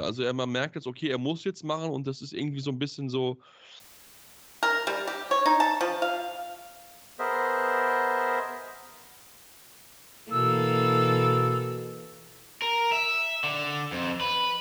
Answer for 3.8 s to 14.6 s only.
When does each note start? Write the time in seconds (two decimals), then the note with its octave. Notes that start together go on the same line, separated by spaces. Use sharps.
4.63 A#4
4.87 G3
5.08 G4
5.31 C#5
5.46 D#4
5.60 A5
5.81 F3
6.02 F5
7.19 B3 G#4 A#4 C5 D#5 E5
10.31 B2 E3 A#3 A4 E6
12.62 A#4
12.92 E5
13.44 D3
13.92 F2
14.21 B4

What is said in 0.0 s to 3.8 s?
Also er man merkt jetzt, okay, er muss jetzt machen und das ist irgendwie so ein bisschen so,